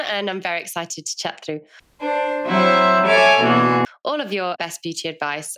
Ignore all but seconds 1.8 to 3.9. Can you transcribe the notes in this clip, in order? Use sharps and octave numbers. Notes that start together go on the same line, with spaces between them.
D4 C5
F#3 C4 E4 C5 E5
A4 C#5 E5 G#5 D6 F6
B2 D3 E3 A#3 F#4 G#4